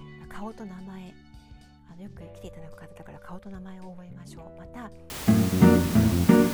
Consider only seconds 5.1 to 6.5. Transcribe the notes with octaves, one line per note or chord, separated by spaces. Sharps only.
F#2 A2
F#2
F2 F#3 A#3 D4
E2 A2
F2
F#3 A#3 D4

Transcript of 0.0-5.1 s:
顔と名前あのよく来ていただく方だから顔と名前を覚えましょう。また